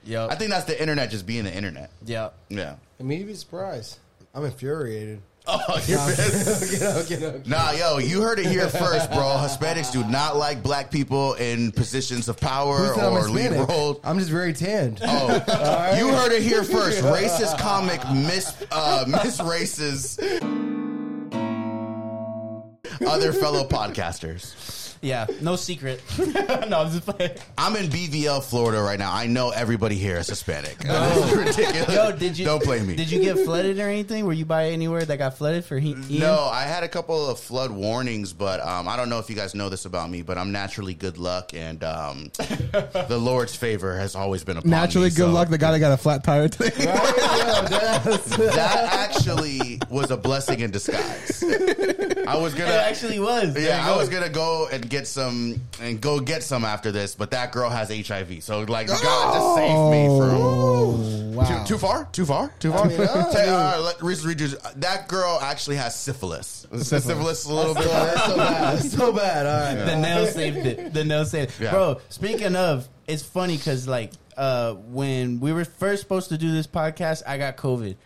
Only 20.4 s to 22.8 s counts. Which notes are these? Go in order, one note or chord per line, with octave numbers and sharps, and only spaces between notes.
D#3 G#3 A3 B3 D4
A2 A#3 C#4 E4 A#5